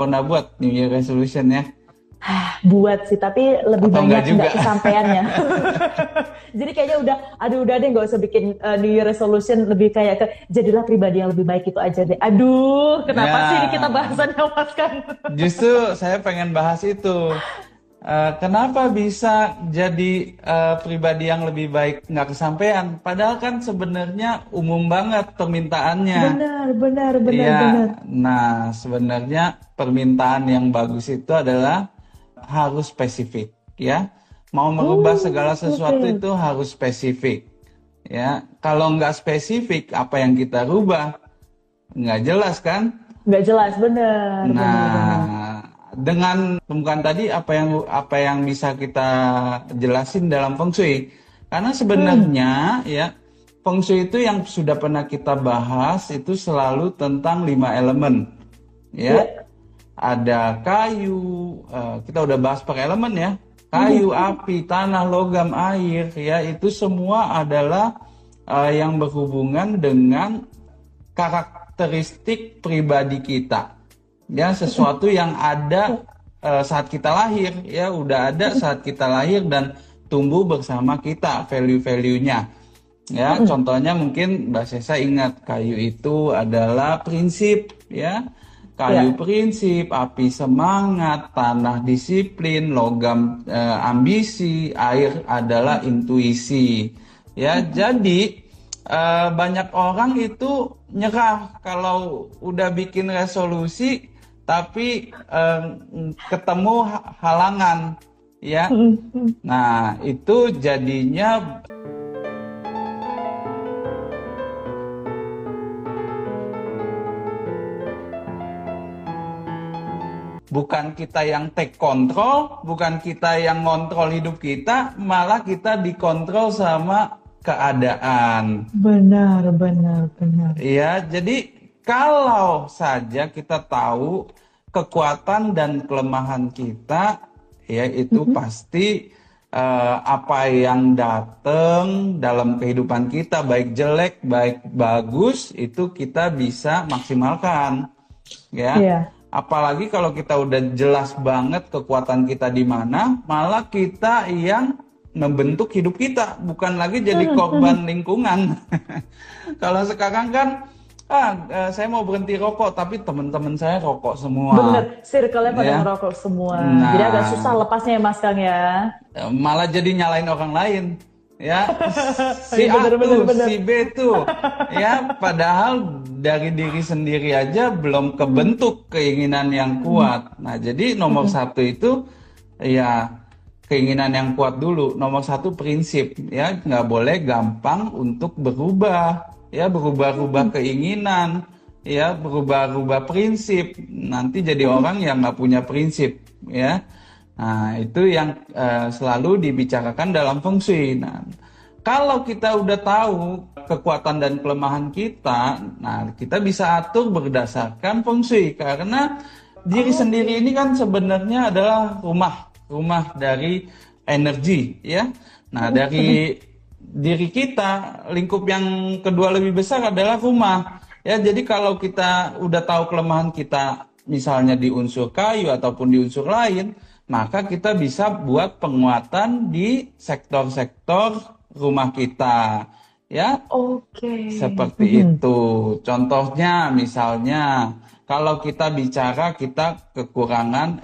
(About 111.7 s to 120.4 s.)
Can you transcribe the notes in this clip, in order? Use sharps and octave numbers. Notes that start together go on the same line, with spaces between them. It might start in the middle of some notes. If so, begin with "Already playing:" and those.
Already playing: A3 D5
D3
C5
A3 D5
A3 G#5
A5
G#5
A5
B3 G#5
F5
E5
C3 A4
B4
D2 C5
D5
B3
C5
B2 B4
B2 A4
B2 G#4
B2 A4
G#4
A4
G#3 B4
A4
A2
G#4
A2 G#4
A4
F3 B4
C5
F2 D5
E5
F2
F5
F2 E5
E3 G#5
E3 A5
G#5
F2
A5